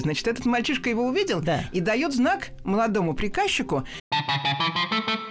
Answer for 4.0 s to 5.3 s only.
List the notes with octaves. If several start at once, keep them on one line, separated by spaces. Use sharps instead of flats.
D3
C#3
C#3
E3
F3
A3
A3